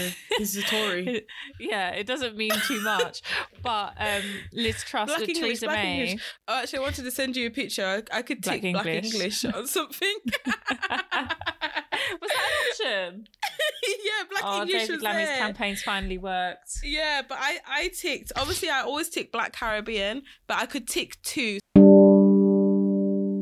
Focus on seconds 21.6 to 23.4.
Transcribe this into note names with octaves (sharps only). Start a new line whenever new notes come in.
G3 D4